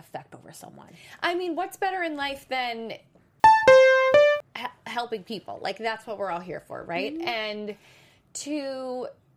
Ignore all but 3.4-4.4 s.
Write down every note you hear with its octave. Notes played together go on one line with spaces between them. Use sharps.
A5
C5
D5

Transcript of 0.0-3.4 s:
effect over someone. I mean, what's better in life than